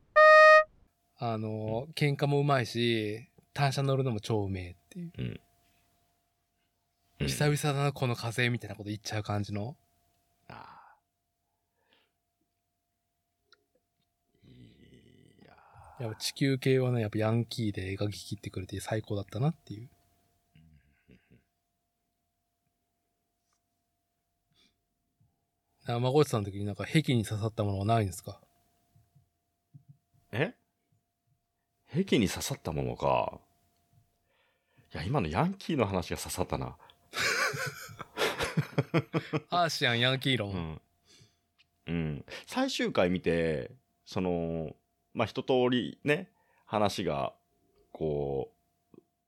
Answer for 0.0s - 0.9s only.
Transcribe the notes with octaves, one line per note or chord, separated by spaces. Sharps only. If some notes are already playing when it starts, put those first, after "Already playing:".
D#5